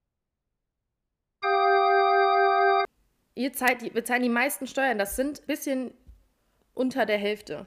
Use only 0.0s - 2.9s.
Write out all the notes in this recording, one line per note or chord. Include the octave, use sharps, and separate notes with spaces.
G4 F5 G5 D#6 G6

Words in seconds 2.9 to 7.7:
Ihr zahlt die, bezahlen die meisten Steuern. Das sind ein bisschen unter der Hälfte.